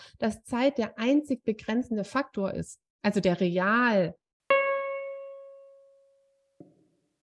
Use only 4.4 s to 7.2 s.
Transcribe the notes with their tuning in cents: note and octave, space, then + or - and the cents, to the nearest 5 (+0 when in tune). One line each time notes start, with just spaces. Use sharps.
C#5 -15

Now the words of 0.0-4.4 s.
dass Zeit der einzig begrenzende Faktor ist. Also der real